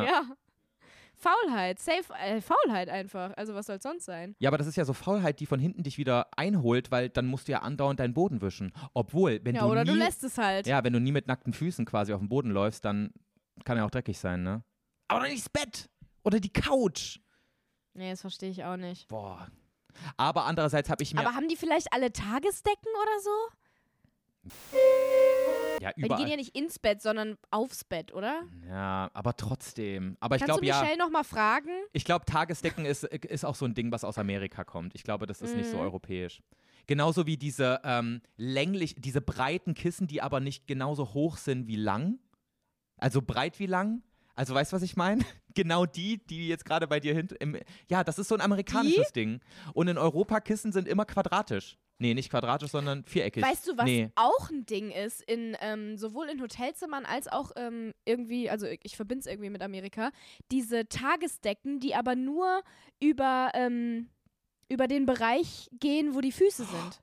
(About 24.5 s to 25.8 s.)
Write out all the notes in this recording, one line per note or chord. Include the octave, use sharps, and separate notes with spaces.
C#4 C5
C5
D#4 A#4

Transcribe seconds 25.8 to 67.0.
ja Weil die überall gehen ja nicht ins Bett, sondern aufs Bett, oder? ja, aber trotzdem. Aber ich Kannst glaube du ja, Michelle noch mal fragen? ich glaube Tagesdecken ist ist auch so ein Ding, was aus Amerika kommt. Ich glaube, das ist nicht Mhm. so europäisch. Genauso wie diese ähm, länglich, diese breiten Kissen, die aber nicht genauso hoch sind wie lang. Also breit wie lang, Also weißt du, was ich meine? Genau die, die jetzt gerade bei dir hinten. Ja, das ist so ein amerikanisches Ding. Und in Europa Kissen sind immer quadratisch. Nee, nicht quadratisch, sondern viereckig. Weißt du, was nee. auch ein Ding ist, in, ähm, sowohl in Hotelzimmern als auch ähm, irgendwie, also ich, ich verbinde es irgendwie mit Amerika, diese Tagesdecken, die aber nur über, ähm, über den Bereich gehen, wo die Füße sind.